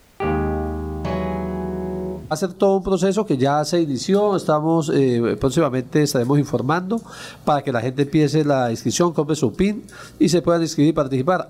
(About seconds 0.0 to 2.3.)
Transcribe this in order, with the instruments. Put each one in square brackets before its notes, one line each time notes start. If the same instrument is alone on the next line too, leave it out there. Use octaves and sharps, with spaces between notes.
[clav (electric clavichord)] D#2 G#3 G4
[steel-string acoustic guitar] E3 F#3 G#4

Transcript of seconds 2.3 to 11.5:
a ser todo un proceso que ya se inició, estamos eh, próximamente estaremos informando para que la gente empiece la inscripción, compre su PIN y se puedan inscribir y participar.